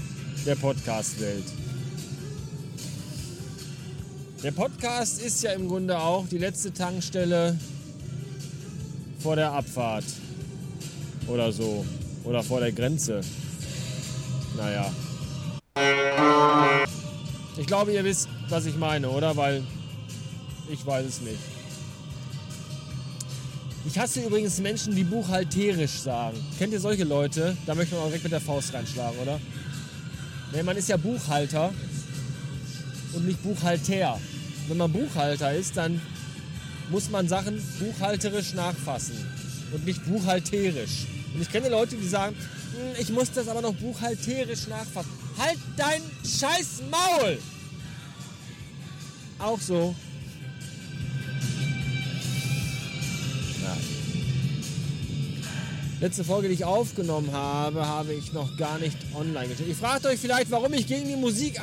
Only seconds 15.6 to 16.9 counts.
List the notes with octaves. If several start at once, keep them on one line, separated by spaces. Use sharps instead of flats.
C#3
C#3
C#3
D3
D3
C#3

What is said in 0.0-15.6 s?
der Podcast-Welt. Der Podcast ist ja im Grunde auch die letzte Tankstelle vor der Abfahrt. Oder so. Oder vor der Grenze. Naja.